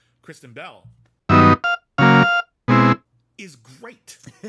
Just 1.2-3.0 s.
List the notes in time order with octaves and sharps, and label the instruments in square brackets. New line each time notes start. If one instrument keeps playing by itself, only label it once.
[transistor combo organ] G2 D#3 F#3 B3 D#4 E5
F5
C#3 F#3 A#3 F5
B2 G#3 C4 E4